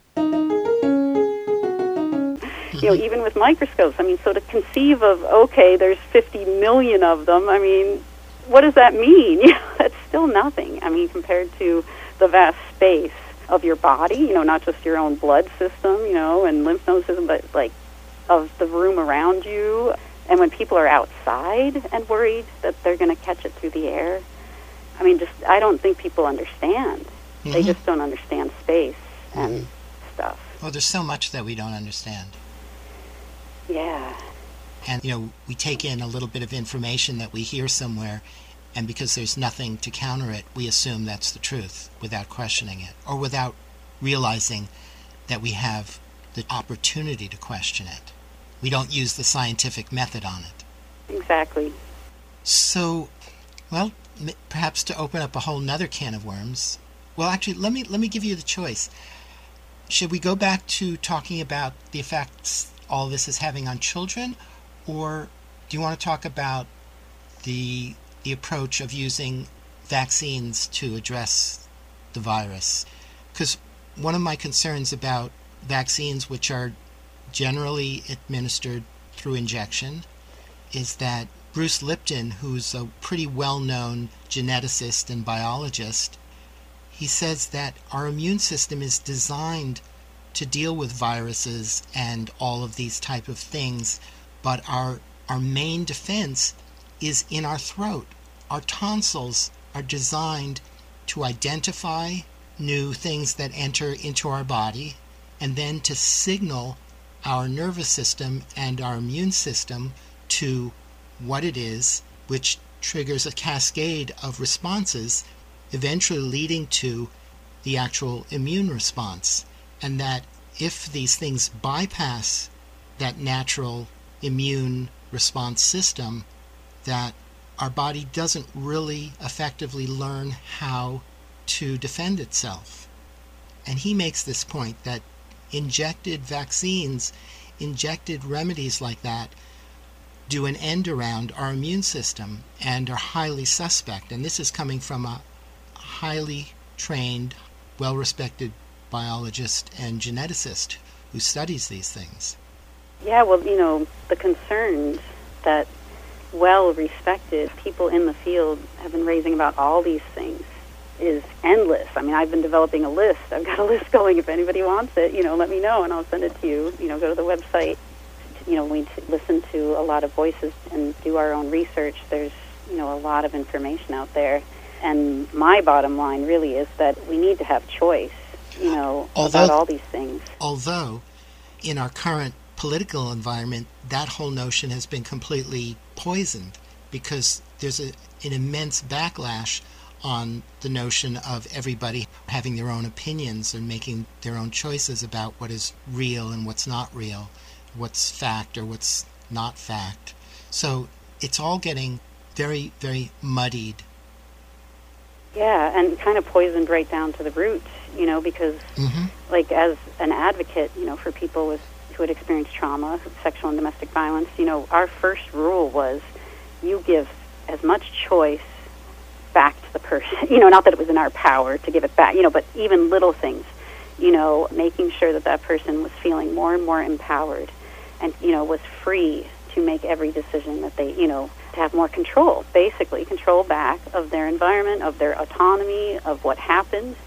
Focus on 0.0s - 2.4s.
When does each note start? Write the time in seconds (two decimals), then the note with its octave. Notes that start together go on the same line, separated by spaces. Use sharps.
0.17 D#4
0.32 D#4
0.50 G#4
0.65 A#4
0.82 C#4
1.15 G#4
1.47 G#4
1.63 F#4
1.79 F#4
1.96 D#4
2.12 C#4